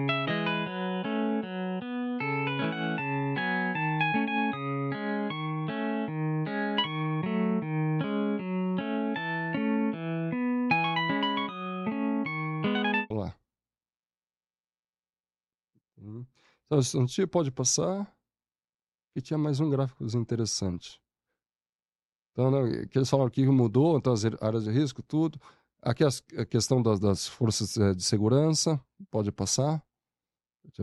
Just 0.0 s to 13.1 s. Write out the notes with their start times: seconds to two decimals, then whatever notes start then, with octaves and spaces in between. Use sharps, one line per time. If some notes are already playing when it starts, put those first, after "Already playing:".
Already playing: C#3
0.09 E5
0.27 E3 G#3 D#5
0.46 B4
0.66 F#3
1.04 A3 C#4
1.43 F#3
1.82 B3
2.20 C#3 A4
2.47 B4
2.59 E3 A3 C#4
2.72 F#5
2.98 C#3 A5
3.36 F#3 B3 G#5
3.75 D#3 A5
4.01 G#5
4.14 A3 C#4
4.28 G#5
4.53 C#3 D#6
4.92 G#3 C#4
5.30 D#3 C#6
5.68 A3 C#4
6.08 D#3
6.46 G#3 C#4
6.78 B5
6.84 D#3 C#6
7.23 F#3 A3
7.62 D#3
8.01 G#3 C#4
8.39 F#3
8.78 A3 C#4
9.16 E3 A5
9.54 A3 C#4
9.93 E3
10.32 B3
10.71 E3 G#5
10.84 C#6
10.96 B5
11.09 G#3 C#4
11.23 B5
11.37 C#6
11.48 F#3 D#6
11.86 A3 C#4
12.25 D#3 C#6
12.64 G#3 B3
12.75 F#5
12.84 G#5
12.94 A5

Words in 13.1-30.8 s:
lá. Hum. Então, tinha, pode passar. Que tinha mais um gráfico interessante. Então, né, que eles falaram que mudou, então as áreas de risco, tudo. Aqui as- a questão das, das forças eh, de segurança, pode passar. Deixa